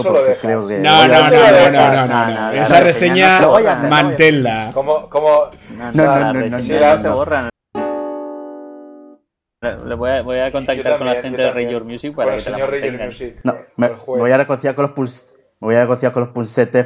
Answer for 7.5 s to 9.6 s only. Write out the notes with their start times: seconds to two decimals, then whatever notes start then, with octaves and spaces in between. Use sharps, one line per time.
7.75 B3 D4 F#4 G#4